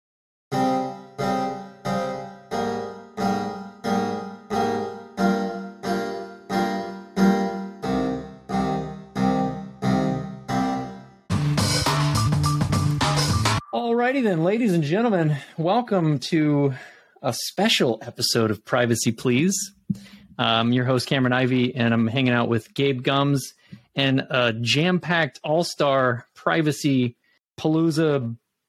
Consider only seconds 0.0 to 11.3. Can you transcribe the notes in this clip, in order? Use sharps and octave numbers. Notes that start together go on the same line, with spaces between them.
C#3 G3 C4
C#3 G3 C4
C#3 G3 C4
G#2 G3 A#3
G#2 G3 A#3
G#2 G3 A#3
G#2 G3 A#3
G2 G3 A#3 F4
G2 G3 A#3 F4
G2 G3 A#3 F4
G2 G3 A#3 F4
C2 C3 D#3
C2 C3 D#3
C2 C3 D#3
C2 C3 D#3
C2 A#2 G3 C4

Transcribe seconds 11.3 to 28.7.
Alrighty then, ladies and gentlemen, welcome to a special episode of Privacy Please. I'm your host, Cameron Ivey, and I'm hanging out with Gabe Gumbs and a jam packed all star privacy palooza